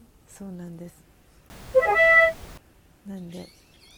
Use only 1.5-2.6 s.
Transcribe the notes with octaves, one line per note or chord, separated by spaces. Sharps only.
C5
E5
G#4
E5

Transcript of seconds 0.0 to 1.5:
そうなんです。